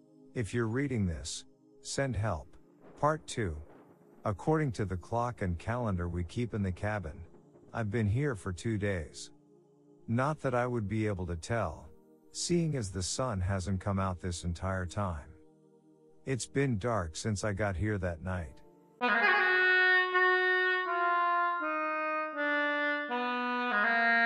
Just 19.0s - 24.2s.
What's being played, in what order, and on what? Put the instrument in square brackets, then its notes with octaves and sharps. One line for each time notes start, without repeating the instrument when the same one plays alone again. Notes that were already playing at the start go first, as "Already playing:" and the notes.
[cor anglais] B3
G#3
A#3
G#4
F#4
G#4
F#4
F#4
F4
D#4
D4
B3
G#3
A#3